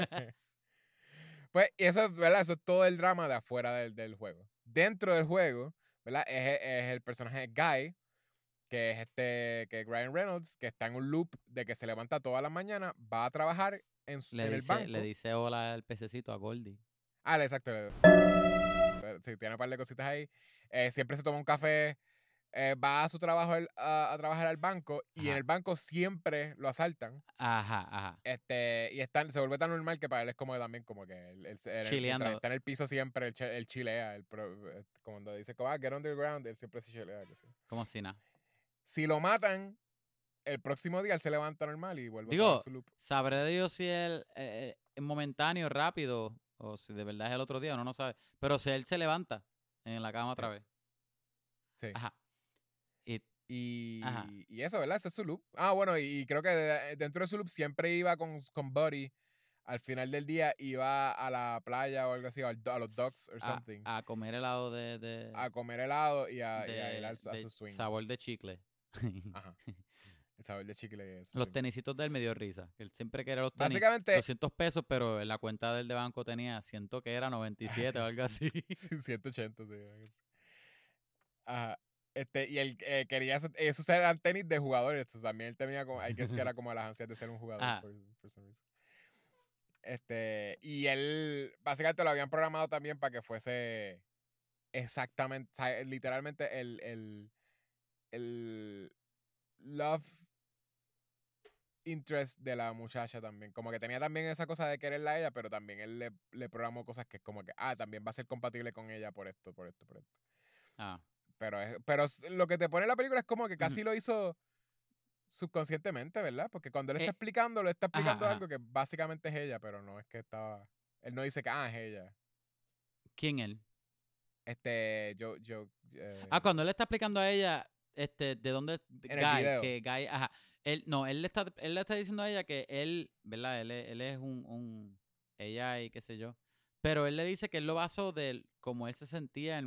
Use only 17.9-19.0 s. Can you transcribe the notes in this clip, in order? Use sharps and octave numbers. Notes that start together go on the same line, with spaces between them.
F3 F#3 D4 D#5 E5